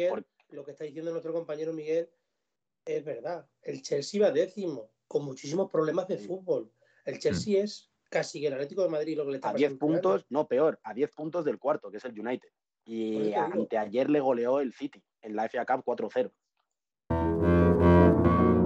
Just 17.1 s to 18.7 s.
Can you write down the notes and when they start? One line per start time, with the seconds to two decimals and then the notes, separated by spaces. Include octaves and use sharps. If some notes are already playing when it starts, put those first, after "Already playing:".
Already playing: E2
17.22 E3 G#3
17.40 F2 G#2
17.60 F3 G#3 B3
17.79 F2 C3
17.98 E3 A3 D4
18.17 F2 A#2
18.36 F#3 A#3 D#4 F#4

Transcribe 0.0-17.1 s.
Lo que está diciendo nuestro compañero Miguel es verdad. El Chelsea va décimo, con muchísimos problemas de fútbol. El Chelsea mm. es casi el Atlético de Madrid lo que le está A 10 puntos, no peor, a 10 puntos del cuarto, que es el United. Y anteayer le goleó el City en la FA Cup 4-0.